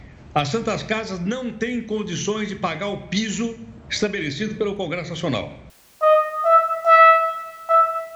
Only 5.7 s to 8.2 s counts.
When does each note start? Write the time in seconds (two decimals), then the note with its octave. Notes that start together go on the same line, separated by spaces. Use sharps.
6.02 D#5
6.44 E5
6.85 E5
7.69 E5